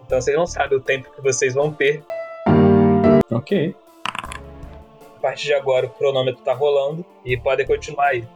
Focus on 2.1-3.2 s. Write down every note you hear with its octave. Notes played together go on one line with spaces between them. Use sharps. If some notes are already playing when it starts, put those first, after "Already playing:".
Already playing: E5
G2 D#3 G3 A#3 F5
D3 G3 A#3 E5